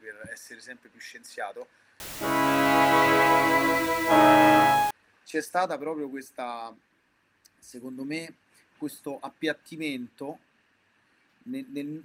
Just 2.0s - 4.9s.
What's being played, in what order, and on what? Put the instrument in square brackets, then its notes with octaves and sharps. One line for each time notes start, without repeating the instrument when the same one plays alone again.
[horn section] C#3 G#3 C#4 [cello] E4 B4
[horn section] A2 C#3 E5 [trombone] D#4 [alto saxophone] G#5